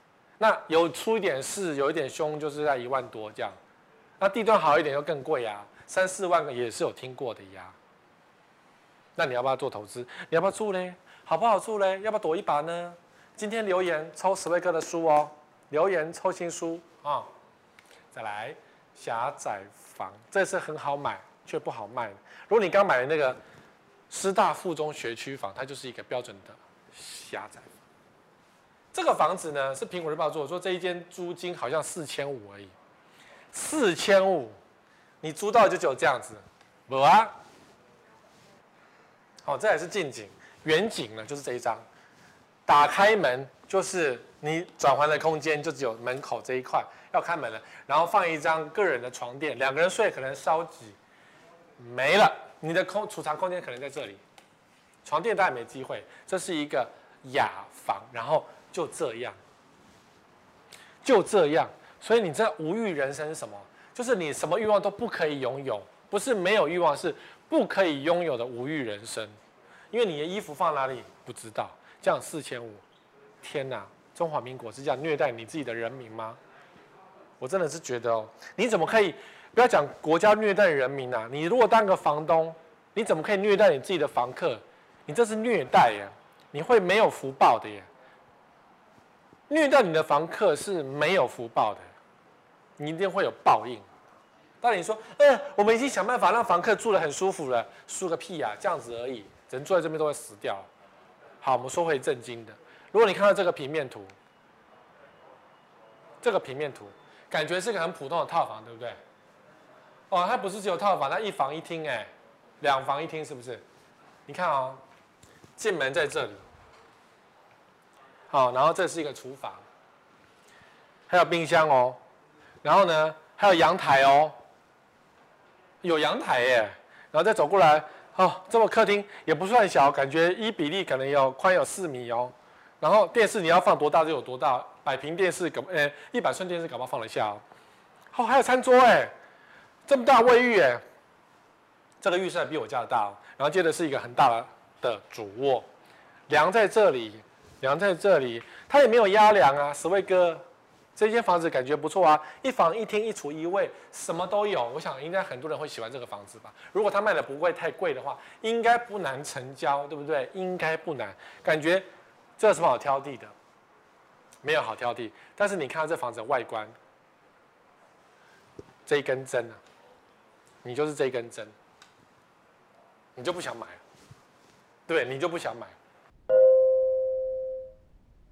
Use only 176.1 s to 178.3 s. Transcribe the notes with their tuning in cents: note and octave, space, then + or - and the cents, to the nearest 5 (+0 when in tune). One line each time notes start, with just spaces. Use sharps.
C5 -5 D#5 +20